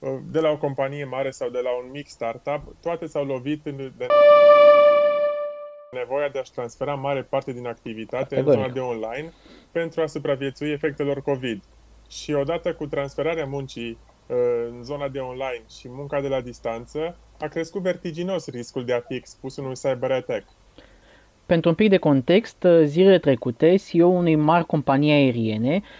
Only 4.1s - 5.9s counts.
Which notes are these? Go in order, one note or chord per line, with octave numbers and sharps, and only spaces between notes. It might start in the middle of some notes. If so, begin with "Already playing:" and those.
Already playing: D5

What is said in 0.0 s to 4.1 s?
de la o companie mare sau de la un mic startup, toate s-au lovit de